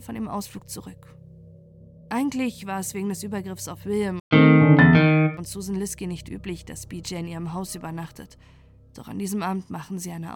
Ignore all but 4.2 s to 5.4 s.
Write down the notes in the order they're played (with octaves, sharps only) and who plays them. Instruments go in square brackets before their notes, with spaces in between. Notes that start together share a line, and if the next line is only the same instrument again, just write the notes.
[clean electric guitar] D#3 [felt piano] A3 C4
[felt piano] D3 C#4
[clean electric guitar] E2 [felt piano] A6
[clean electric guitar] D#3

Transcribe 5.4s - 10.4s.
und Susan Liskey nicht üblich, dass BJ in ihrem Haus übernachtet, doch an diesem Abend machen sie eine